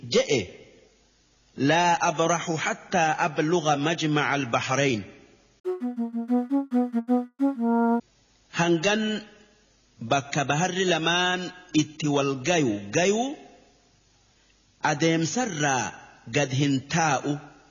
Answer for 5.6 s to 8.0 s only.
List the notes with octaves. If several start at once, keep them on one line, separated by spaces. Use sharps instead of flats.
F#4
B3
A#3
A#3
B3
C#4
B3
A#3
B3
C#4
A#3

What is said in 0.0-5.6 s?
je'e laa abraxu hattaa abluga majmaca albahrayn